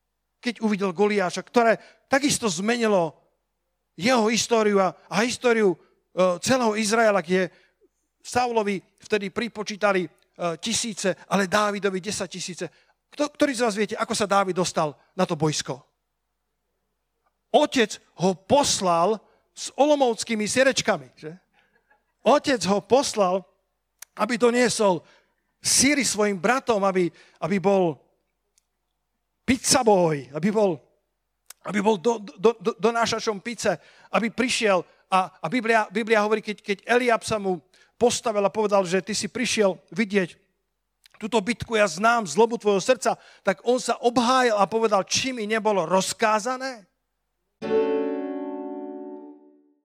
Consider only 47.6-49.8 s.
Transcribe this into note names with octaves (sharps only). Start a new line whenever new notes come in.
A3 C#4 D4 F#4 A4